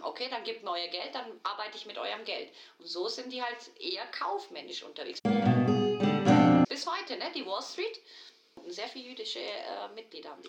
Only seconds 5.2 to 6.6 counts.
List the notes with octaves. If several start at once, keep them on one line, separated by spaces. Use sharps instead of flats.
A#3 B3
G2 B2
G#4
D3 G3
F2 B2 B3 C4 D4